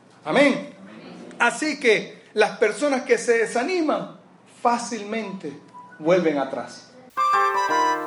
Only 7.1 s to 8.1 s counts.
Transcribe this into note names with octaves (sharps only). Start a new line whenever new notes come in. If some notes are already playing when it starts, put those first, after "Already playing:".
C5 D6
G4 A4 C5
D5 B5
D#3 F4 B5